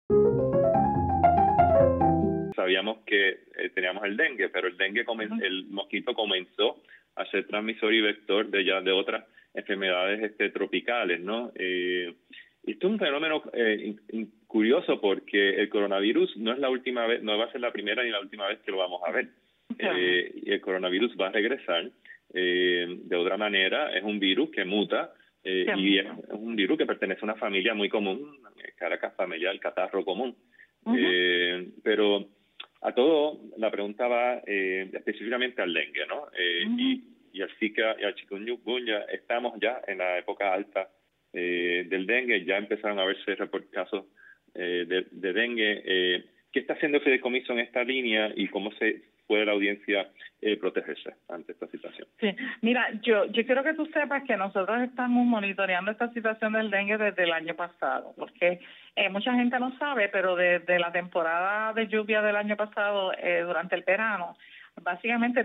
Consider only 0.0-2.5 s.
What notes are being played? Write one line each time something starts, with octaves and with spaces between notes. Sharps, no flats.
C#2 G#4
A#4
C3
C5
F3 C#5
E5
C#2 G5
G#5
F2 G#5
G5
E3
F5
G3 G5
G#5
F2 F5
E5
C#5
F2 C5
E3 G5
G3